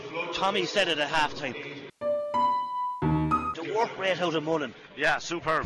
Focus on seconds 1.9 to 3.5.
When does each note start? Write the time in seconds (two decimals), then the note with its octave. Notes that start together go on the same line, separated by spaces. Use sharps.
2.01 D5
2.34 B5
3.02 D#2
3.31 D#6